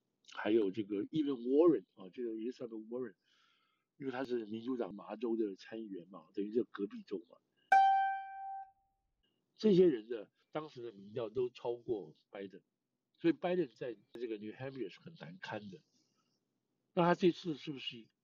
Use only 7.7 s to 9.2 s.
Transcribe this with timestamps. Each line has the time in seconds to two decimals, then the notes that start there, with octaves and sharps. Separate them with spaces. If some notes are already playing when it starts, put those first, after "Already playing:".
7.72 G5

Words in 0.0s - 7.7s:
还有这个 Even Warren 啊，这个也算个 Warren，因为他是民主党麻州的参议员嘛，等于就隔壁州嘛，